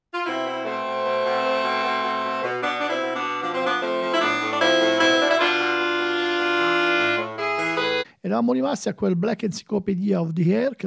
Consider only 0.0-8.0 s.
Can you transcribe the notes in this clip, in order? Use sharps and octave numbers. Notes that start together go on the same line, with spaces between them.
F4
B2 C4 E4
B2
B2 A3 C4
B2
B2
B2
B2
B2
B2
B2
B2
B2
B2 B3 D4
B2 D4
C4 E4
B2
B3 D4
B2
F3 D4
C4
F3 B3 D4
F3 A3 C4
F3
E4
A2 B3 D4
A2
D4
F3 C4 E4
A2
B2 C4 E4
C4
B2 D4
E4
B2 D4 F4
B2
B2
B2
B2
B2
E3
E3
A2
A2
A2 E4 G#4
E3
A2 G#4 B4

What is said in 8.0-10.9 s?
Eravamo rimasti a quel Black Encyclopedia of the Air che